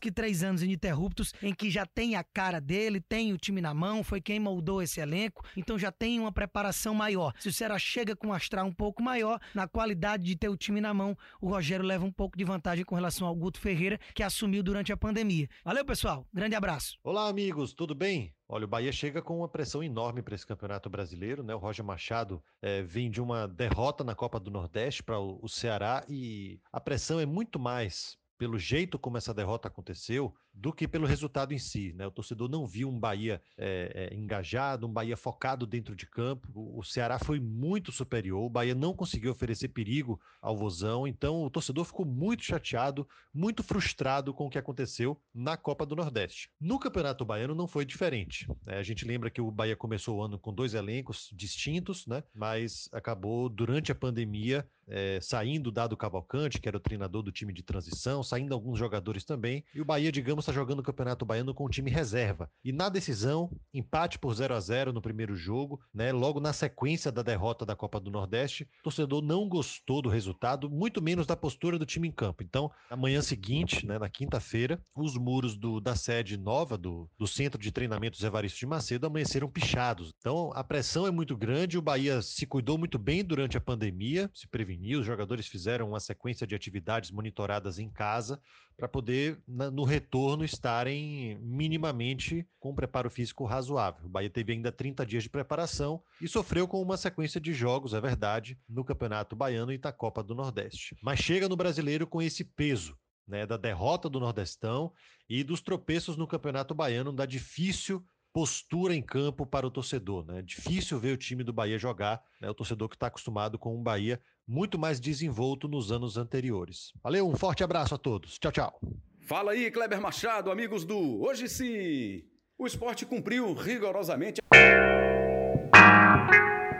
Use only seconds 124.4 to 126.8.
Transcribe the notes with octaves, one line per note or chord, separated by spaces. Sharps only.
C2 F4 F#4 G5
G#2 F#3 G3 A#3 E4 G#5
F#4 G#4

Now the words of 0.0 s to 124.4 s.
que três anos ininterruptos em que já tem a cara dele, tem o time na mão, foi quem moldou esse elenco, então já tem uma preparação maior. Se o Ceará chega com um astral um pouco maior, na qualidade de ter o time na mão, o Rogério leva um pouco de vantagem com relação ao Guto Ferreira, que assumiu durante a pandemia. Valeu, pessoal. Grande abraço. Olá, amigos. Tudo bem? Olha, o Bahia chega com uma pressão enorme para esse campeonato brasileiro, né? O Roger Machado é, vem de uma derrota na Copa do Nordeste para o, o Ceará e a pressão é muito mais pelo jeito como essa derrota aconteceu, do que pelo resultado em si. Né? O torcedor não viu um Bahia é, é, engajado, um Bahia focado dentro de campo. O, Ceará foi muito superior, o Bahia não conseguiu oferecer perigo ao Vozão, então o torcedor ficou muito chateado, muito frustrado com o que aconteceu na Copa do Nordeste. No Campeonato Baiano não foi diferente. Né? A gente lembra que o Bahia começou o ano com dois elencos distintos, né? mas acabou durante a pandemia é, saindo Dado Cavalcante, que era o treinador do time de transição, saindo alguns jogadores também, e o Bahia, digamos, jogando o Campeonato Baiano com o time reserva. E na decisão, empate por 0 a 0 no primeiro jogo, né? Logo na sequência da derrota da Copa do Nordeste, o torcedor não gostou do resultado, muito menos da postura do time em campo. Então, na manhã seguinte, né, na quinta-feira, os muros do, da sede nova do, do Centro de Treinamentos Evaristo de Macedo amanheceram pichados. Então, a pressão é muito grande, o Bahia se cuidou muito bem durante a pandemia, se preveniu, os jogadores fizeram uma sequência de atividades monitoradas em casa casa para poder, na, no retorno, estarem minimamente com um preparo físico razoável. O Bahia teve ainda 30 dias de preparação e sofreu com uma sequência de jogos, é verdade, no Campeonato Baiano e na Copa do Nordeste. Mas chega no brasileiro com esse peso. Né, da derrota do Nordestão e dos tropeços no Campeonato Baiano, da difícil postura em campo para o torcedor. Né? Difícil ver o time do Bahia jogar, né? o torcedor que está acostumado com um Bahia muito mais desenvolto nos anos anteriores. Valeu, um forte abraço a todos. Tchau, tchau. Fala aí, Kleber Machado, amigos do Hoje Sim. O esporte cumpriu rigorosamente